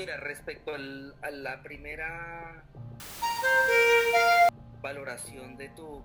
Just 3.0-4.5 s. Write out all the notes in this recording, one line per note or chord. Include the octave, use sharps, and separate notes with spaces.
A#5
C5
A#4
F5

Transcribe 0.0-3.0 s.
mira, respecto a la primera